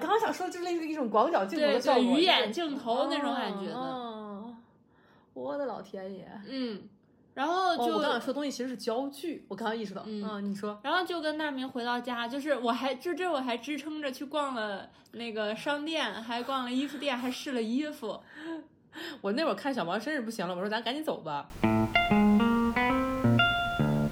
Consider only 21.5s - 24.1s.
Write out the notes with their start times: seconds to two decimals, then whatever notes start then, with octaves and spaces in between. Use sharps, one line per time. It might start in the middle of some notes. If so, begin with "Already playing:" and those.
21.64 A2
21.95 F5
22.11 G#3
22.40 A#3
22.76 B3
22.90 C4
23.24 A#2
23.39 F5
23.79 D2